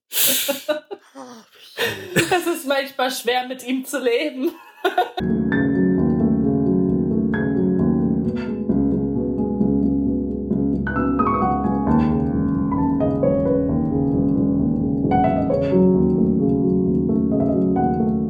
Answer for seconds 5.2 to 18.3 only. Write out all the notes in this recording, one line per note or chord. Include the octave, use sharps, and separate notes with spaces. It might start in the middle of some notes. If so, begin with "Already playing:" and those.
Already playing: D#2 C#3 F#3 G#6
A3
C#3 A6
F#3
D#2
A3
C#3
F#3
D#2
A3
C#3 G#6
F#3
D#2
A3
B2
G#3
C#2
C#2
B2
G#3
C#2
C#2
B2
G#3
C#2
C#2
F#6
B2 E6
G#3 D#6
C#6
D#6
C#2 F#5
C#2 G#5
D#2 A5
C#3
E1
E1
B5
D#2 A5
C#3 D#5
E1 C#5
E1 B4
D#2
C#3
E1
E1
D#2
C#3
E1
F#5
E1 E5
D#5
C#3 C#5
F#3
D#2
A3
C#3
F#3
D#2
A3
C#3 D#5
E5
D#5
F#3
D#2 F#5
A3